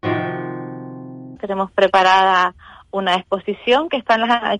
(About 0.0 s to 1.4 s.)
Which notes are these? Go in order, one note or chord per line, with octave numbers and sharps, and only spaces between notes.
C3 D#3 F3 F#4